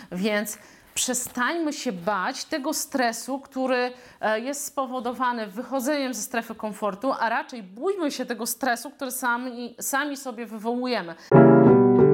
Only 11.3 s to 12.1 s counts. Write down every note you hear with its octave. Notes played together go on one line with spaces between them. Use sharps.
C#3 E3 G3 A#3 E4
B2 G3 B3
D3 G3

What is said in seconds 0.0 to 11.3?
Więc przestańmy się bać tego stresu, który e, jest spowodowany wychodzeniem ze strefy komfortu, a raczej bójmy się tego stresu, który sami, sami sobie wywołujemy,